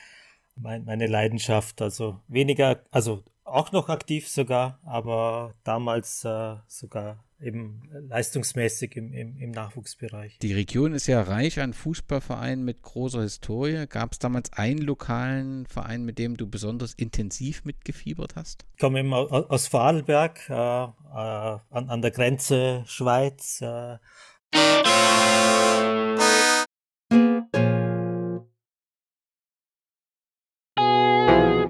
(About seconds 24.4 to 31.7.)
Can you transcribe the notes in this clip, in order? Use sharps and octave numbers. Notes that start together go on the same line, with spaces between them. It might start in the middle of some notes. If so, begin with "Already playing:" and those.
D#3 D#4 D5
A3 C4 F4 C#5
B3 D#4
A#3 B3 G#4 B4
A#2 F3 F4 G#4 C#5
B2 G#4
C2 E3 F3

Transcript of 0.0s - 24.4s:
mein, meine Leidenschaft. Also weniger, also auch noch aktiv sogar, aber damals äh, sogar eben leistungsmäßig im, im, im Nachwuchsbereich. Die Region ist ja reich an Fußballvereinen mit großer Historie. Gab es damals einen lokalen Verein, mit dem du besonders intensiv mitgefiebert hast? Ich komme eben aus Vorarlberg, äh, äh, an, an der Grenze Schweiz, äh, äh